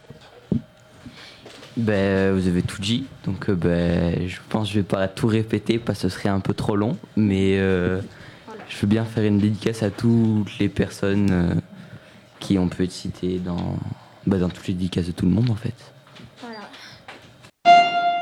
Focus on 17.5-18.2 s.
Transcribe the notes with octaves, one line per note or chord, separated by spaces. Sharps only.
F5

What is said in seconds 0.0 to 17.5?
Ben, vous avez tout dit, donc euh, ben, je pense que je vais pas tout répéter parce que ce serait un peu trop long, mais euh, je veux bien faire une dédicace à toutes les personnes euh, qui ont pu être citées dans, bah, dans toutes les dédicaces de tout le monde en fait. Voilà.